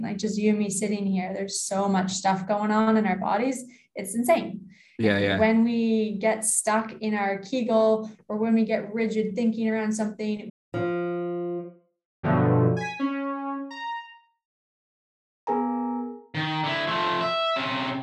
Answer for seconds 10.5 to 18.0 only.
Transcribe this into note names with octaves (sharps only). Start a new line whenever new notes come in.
F3
G2 B2 D3 F3 F#3 A3
G#5 B6
C#4
A#5
B3 G#4 A#4 G#5 A#5
D#3
D3 E4
F3 A3
E5
C3 C#4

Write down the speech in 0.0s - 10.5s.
Like just you and me sitting here, there's so much stuff going on in our bodies. It's insane. Yeah, yeah. When we get stuck in our Kegel or when we get rigid thinking around something,